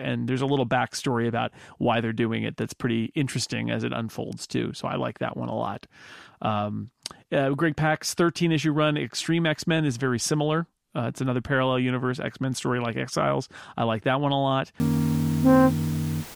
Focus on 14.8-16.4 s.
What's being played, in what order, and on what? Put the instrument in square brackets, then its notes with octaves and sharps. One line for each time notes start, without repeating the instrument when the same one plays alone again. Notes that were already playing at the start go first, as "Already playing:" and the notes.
Already playing: [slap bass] F#2 D#3 A#3 C#4
[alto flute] C4